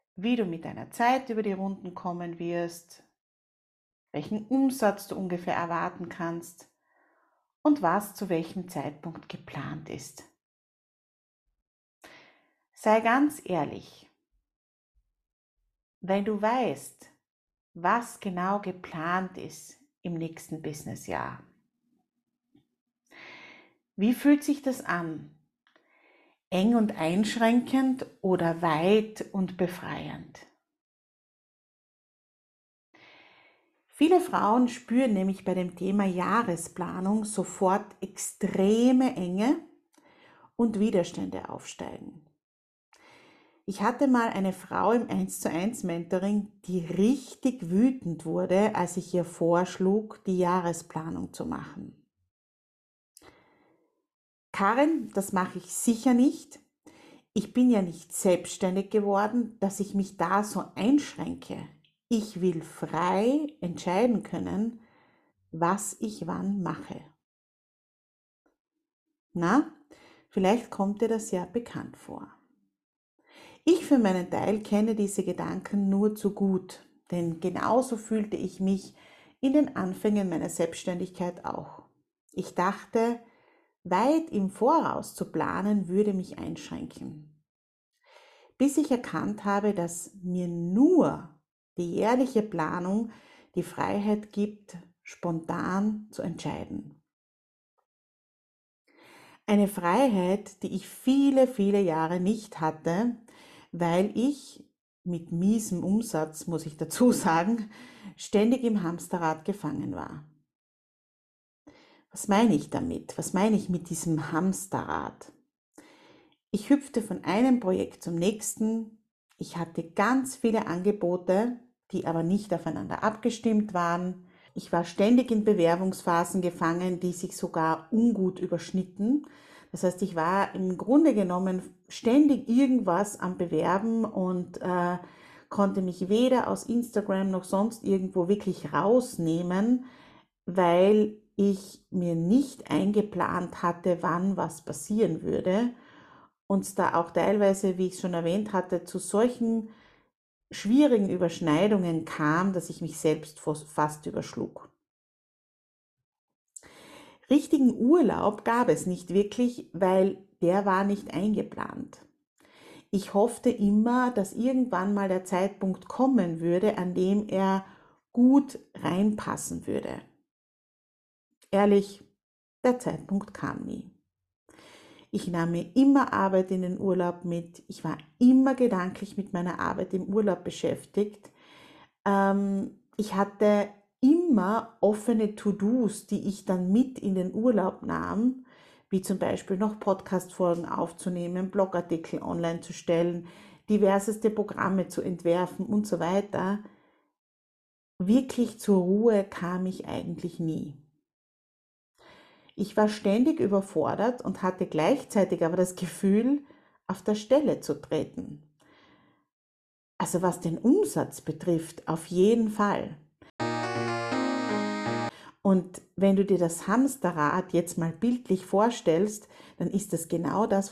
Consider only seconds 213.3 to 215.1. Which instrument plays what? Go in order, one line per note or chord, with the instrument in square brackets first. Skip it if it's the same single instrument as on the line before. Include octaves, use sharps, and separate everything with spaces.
[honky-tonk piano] A#2 [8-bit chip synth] D#4
[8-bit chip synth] F#4
[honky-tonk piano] A#2
[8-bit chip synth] F4
[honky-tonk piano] C4 [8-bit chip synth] D#4
[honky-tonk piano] G#3
A#2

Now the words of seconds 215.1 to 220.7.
Und wenn du dir das Hamsterrad jetzt mal bildlich vorstellst, dann ist das genau das,